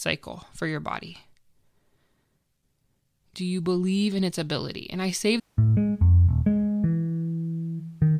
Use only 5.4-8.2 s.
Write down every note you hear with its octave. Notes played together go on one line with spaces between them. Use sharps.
A2
G#3
F2
D#1
G#3
E3
D#3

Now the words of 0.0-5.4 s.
cycle for your body? Do you believe in its ability? And I save